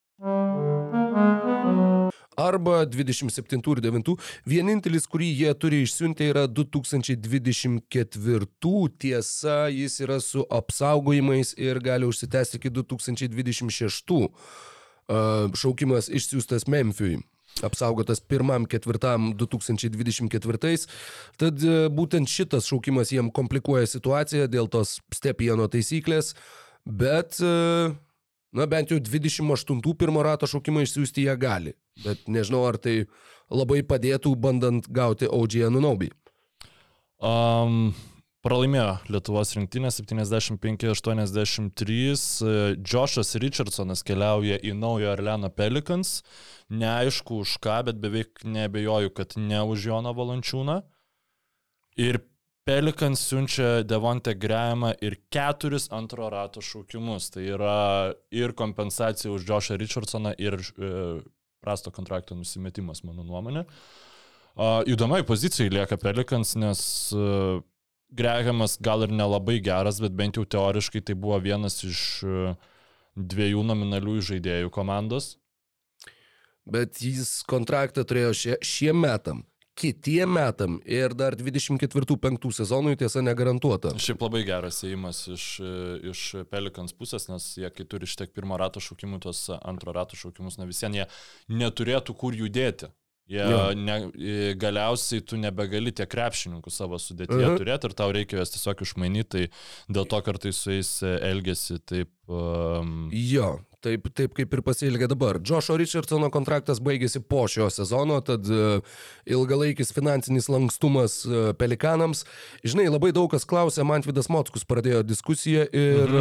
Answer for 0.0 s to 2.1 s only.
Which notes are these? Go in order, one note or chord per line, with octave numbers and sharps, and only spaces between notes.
G3
D3
A#3
G#3
B3
F#3